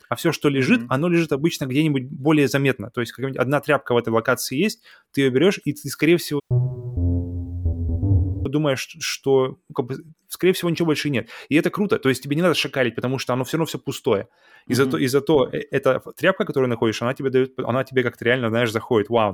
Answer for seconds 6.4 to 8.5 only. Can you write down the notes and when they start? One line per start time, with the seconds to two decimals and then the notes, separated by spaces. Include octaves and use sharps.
6.51 B2
6.97 F2
7.65 E2
7.88 E2
8.02 G2
8.11 F#2